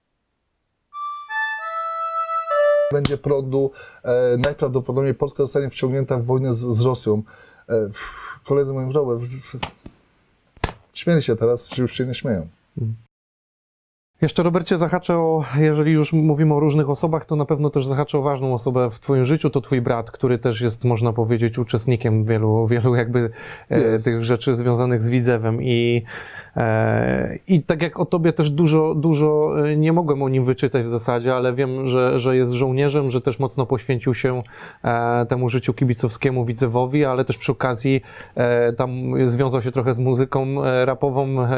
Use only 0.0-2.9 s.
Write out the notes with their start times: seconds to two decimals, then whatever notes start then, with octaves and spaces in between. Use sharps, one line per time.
0.93 D6
1.30 A5
1.61 E5
2.51 D5